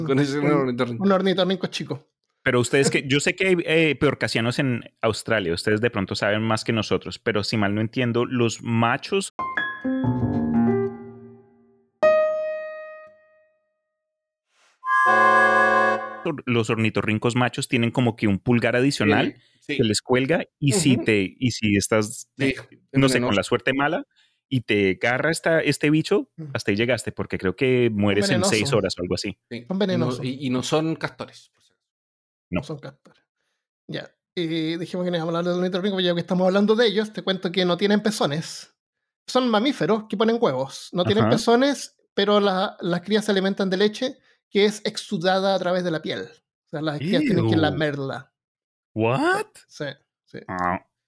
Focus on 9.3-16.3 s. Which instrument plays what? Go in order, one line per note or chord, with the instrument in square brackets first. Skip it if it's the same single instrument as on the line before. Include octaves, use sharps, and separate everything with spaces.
[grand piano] C6
G#6
C4
B1
G1
D#2
A#2
G4
D#5
[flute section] C6 D6 G#6
[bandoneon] A2 F#4 C5